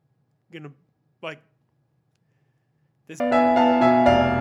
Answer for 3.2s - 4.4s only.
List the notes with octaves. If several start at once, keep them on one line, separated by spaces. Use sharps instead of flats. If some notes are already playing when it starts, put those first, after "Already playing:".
Already playing: B3 D5 F5
B3 E5 G#5
B3 F5 A5
B2 E5 G#5
F1 D5 F5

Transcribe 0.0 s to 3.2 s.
gonna like this